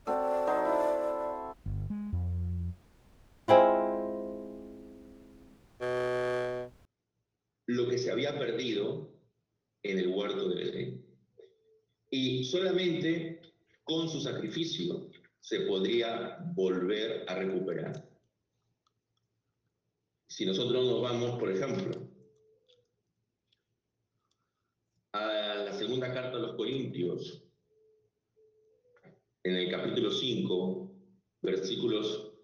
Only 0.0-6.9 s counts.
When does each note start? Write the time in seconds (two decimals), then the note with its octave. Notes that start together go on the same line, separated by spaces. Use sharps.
0.07 C4 F#4 A4 D5
0.47 F#3 D#4 C5
0.65 E4 A5
1.66 G1
1.90 G#3
2.12 F2
3.48 G#3 C4 E4 F4
5.81 B2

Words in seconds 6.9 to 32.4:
lo que se había perdido en el huerto del Edén. Y solamente con su sacrificio se podría volver a recuperar. Si nosotros nos vamos, por ejemplo, a la segunda carta de los Corintios, en el capítulo 5, versículos